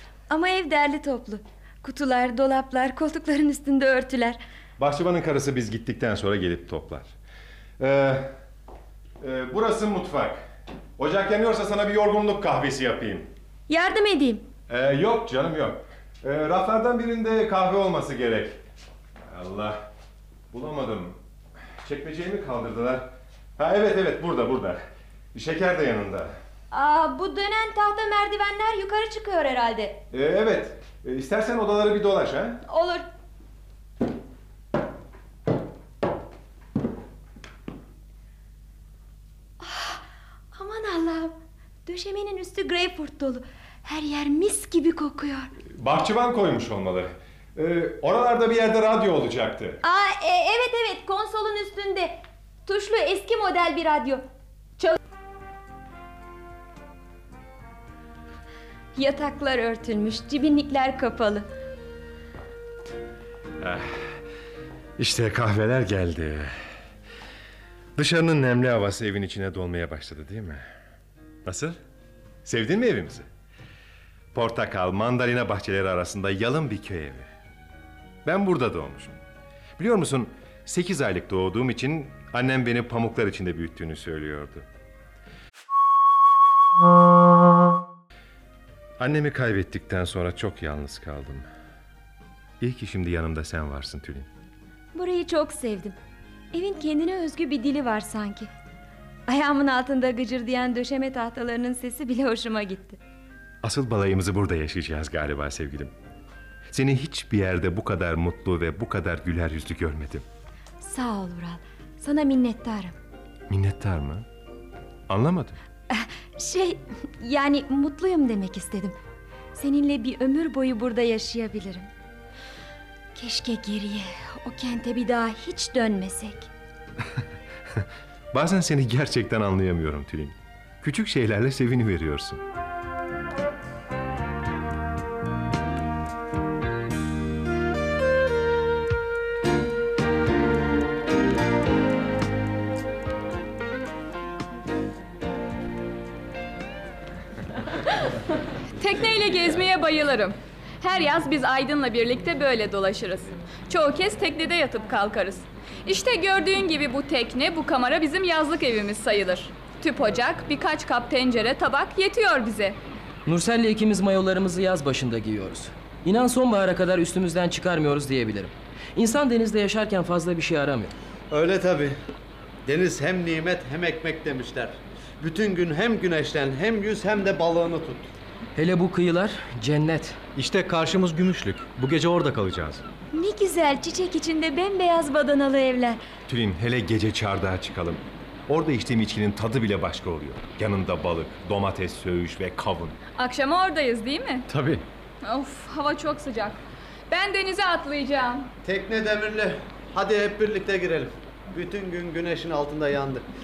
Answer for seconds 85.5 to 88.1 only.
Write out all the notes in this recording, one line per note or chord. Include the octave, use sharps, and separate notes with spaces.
C#6
F3